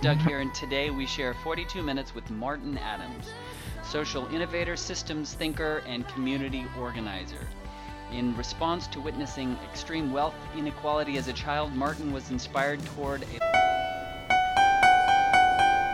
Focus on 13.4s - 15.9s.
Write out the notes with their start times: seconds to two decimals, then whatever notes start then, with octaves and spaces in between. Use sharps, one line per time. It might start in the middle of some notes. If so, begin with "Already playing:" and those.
Already playing: E5
13.54 F#5
14.30 F#5
14.57 G5
14.83 F#5
15.08 G5
15.33 F#5
15.59 G5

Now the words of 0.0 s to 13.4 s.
Doug here, and today we share 42 minutes with Martin Adams, social innovator, systems thinker, and community organizer. In response to witnessing extreme wealth inequality as a child, Martin was inspired toward a